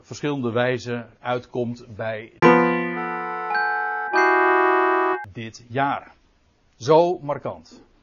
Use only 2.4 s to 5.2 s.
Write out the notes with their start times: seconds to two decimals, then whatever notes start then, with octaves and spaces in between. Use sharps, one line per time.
2.42 F3 B3 A6 B6 D7
2.96 A4 F#5
3.50 G#5 G6
4.14 E4 F#4 G4 D#5 G#5 G6 C7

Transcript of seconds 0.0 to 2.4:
verschillende wijzen uitkomt bij